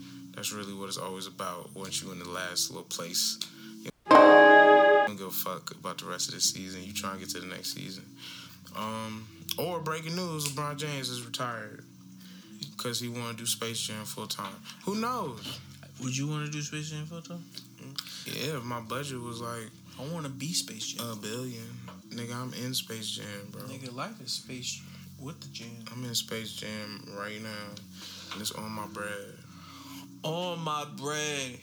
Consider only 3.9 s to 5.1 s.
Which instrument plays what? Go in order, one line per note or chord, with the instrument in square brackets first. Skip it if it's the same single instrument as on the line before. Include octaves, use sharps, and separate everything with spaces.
[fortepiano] D#4 [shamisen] F#4 C5 [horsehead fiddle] G#4 [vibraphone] D5